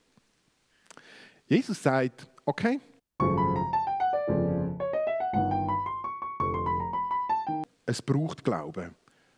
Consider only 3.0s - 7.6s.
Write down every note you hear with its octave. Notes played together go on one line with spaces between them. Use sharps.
G#1 F#2 C#3 F3 A3 C#6
B5
A#5
A5
G5
F#5
D5
G1 F2 C#3 F3 A3
C#5
D#5
E5
F#5
G1 G2 D#3 F#5
G5
B5
C6
C#6
C#6
F1 F2 D3 C#6
C6
B5
A#5
B5
B5
A5
D#3 G5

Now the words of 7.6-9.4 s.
es braucht Glauben,